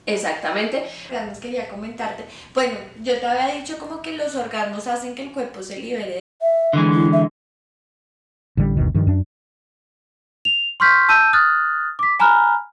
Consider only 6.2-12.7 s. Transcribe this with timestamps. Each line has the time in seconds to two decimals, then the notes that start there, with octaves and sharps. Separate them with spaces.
6.41 E5
6.73 D3 E3 G#3
6.93 E4
7.12 E5
8.57 A1 D3 F#3 G3
8.77 F#1 D2 B2 D#3
8.94 G2 D#3 F3
9.07 F#2 D4
10.45 F7
10.80 C6 C#6 F6 G6 B6
11.09 A5 E6 G6 D#7
11.33 D#6 F6 F#6 A6
11.99 D6 B6
12.20 G#5 A#5 B5 F6 F#6